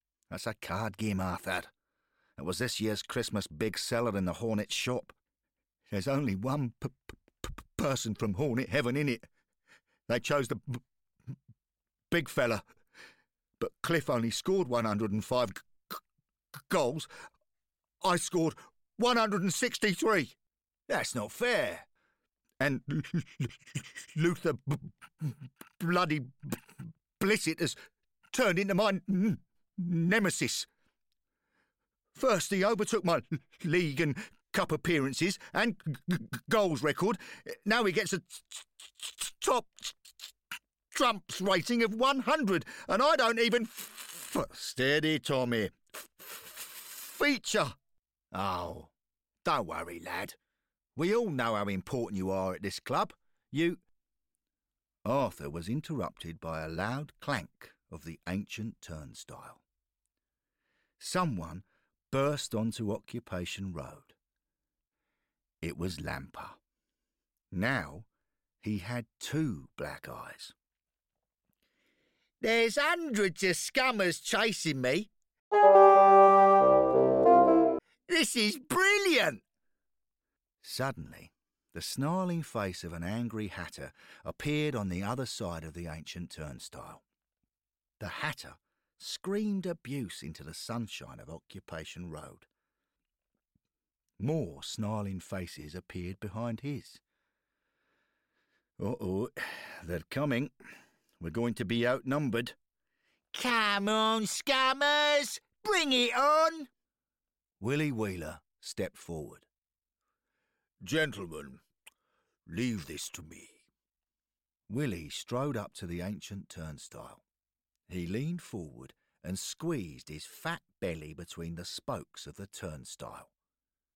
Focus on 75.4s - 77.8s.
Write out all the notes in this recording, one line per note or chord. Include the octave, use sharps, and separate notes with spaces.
G#4
G3
G4
G3
G3
C2
C2
C2 F4
E4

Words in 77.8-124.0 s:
This is brilliant. Suddenly, the snarling face of an angry hatter appeared on the other side of the ancient turnstile. The hatter screamed abuse into the sunshine of Occupation Road. More snarling faces appeared behind his. Uh oh, they're coming. We're going to be outnumbered. Come on, scammers! Bring it on. Willie Wheeler stepped forward. Gentlemen, leave this to me. Willie strode up to the ancient turnstile. He leaned forward and squeezed his fat belly between the spokes of the turnstile.